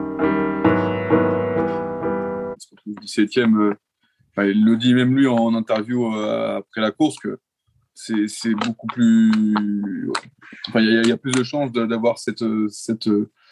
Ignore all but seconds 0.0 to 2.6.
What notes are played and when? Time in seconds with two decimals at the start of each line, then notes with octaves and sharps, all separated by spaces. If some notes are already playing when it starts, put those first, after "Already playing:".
Already playing: F#2 D#3 G3
0.19 F#2 D#3 G3
0.64 G#2 D#3 F#3 B3 E4
1.10 G#2 D#3 F#3 B3 E4
1.56 E3 G3 B3
2.01 E3 G3 B3